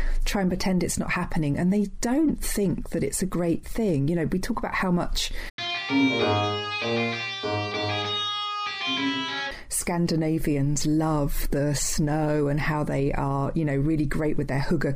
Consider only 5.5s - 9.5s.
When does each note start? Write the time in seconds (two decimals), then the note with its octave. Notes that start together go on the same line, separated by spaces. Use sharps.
5.59 F4
5.74 G4
5.90 C#3 A#4
6.00 C3
6.10 A#2
6.20 G#2 G#4
6.82 A#2 G4
6.97 F4
7.13 G4
7.43 G#2
7.74 G#2 G4
7.90 G#4
8.05 G#4
8.67 G4
8.82 C3 F4
8.97 C#3 E4
9.13 C3
9.28 C#4